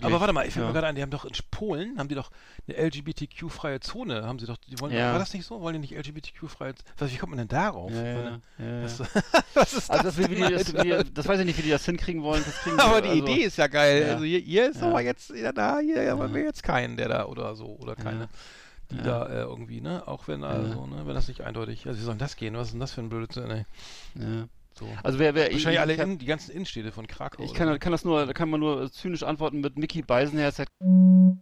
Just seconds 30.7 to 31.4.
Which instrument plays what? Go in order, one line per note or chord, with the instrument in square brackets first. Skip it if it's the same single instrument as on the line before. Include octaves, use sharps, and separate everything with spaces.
[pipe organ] F#3